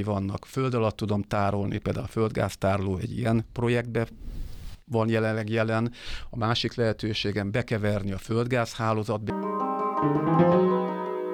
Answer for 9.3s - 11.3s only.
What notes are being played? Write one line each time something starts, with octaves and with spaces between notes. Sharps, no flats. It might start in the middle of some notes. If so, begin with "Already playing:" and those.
Already playing: G3 D#4
G#3
C4
G#3
D#4
D3
D#3 G#3
E3
C4
F3
F#3 D#5
B4
D#4
G#4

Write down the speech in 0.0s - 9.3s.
vannak. Föld alatt tudom tárolni, például a földgáztároló egy ilyen projektbe van jelenleg jelen. A másik lehetőségem bekeverni a földgázhálózatba